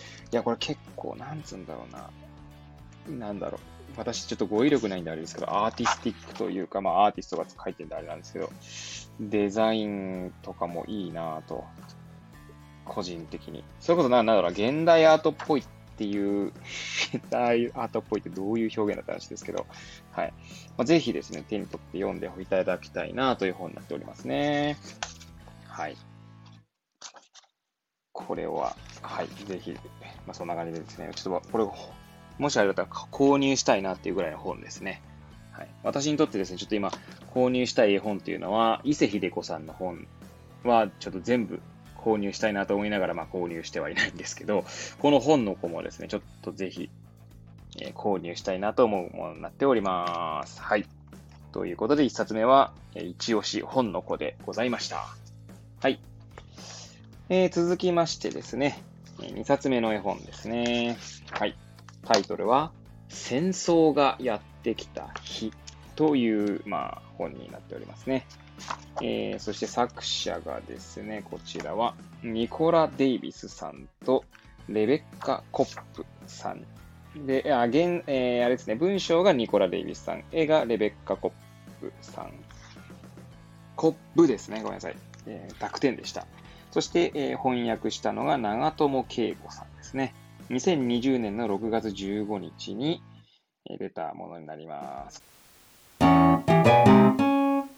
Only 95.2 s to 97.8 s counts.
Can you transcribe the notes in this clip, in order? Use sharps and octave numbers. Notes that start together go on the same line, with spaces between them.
E2 C#4
E3 G4
B2 B4 D5 G#5
C3 G#3 C4 D#4 G4
C#4